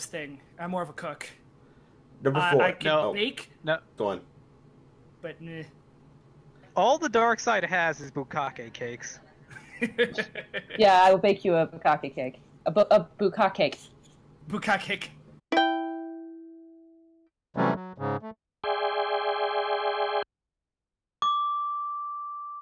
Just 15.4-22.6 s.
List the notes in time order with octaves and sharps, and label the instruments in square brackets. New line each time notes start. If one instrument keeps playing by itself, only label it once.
[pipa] E4 G5
[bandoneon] C3 E3 F#3 G3 A3 C#4
F#3
G#2 C#3
A3
[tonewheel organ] G#4 D5 E5 G5 G#5 C6
[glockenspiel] D6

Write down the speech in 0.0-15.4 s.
thing. I'm more of a cook. Number I, four. I can No. bake, No, Go on. but meh. all the dark side has is bukkake cakes. Yeah, I will bake you a bukkake cake. A, bu- a bukkake cake. Bukakik.